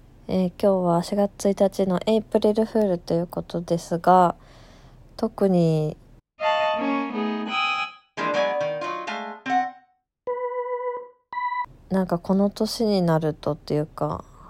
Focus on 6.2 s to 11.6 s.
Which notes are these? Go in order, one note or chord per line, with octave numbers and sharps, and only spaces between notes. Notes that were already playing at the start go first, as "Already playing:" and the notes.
D#5 F5 A5 C#6 F#6
A#3 C#4 C#5
A3 B3 D#4 G#4
G5 G#5 D#6 E6 F#6
E3 F3 G#3 A#3 D4
F#3 G#3 B3 D5 D#5 G#5
D#3
F#3 D#4 F4
G#3 A3 F5
C4 F#5
B4
B5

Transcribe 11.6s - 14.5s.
なんかこの年になるとっていうか、